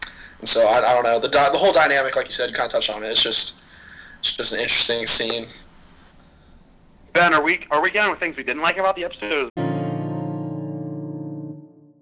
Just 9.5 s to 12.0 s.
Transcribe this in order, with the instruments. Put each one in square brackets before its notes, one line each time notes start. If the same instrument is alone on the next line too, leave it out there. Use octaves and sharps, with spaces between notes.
[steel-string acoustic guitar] A#2 D3 F3 C#4 D#4 F4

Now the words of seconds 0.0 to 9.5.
and so I, I don't know the the whole dynamic, like you said, you kind of touched on it. It's just it's just an interesting scene. Ben, are we are we getting with things we didn't like about the episode as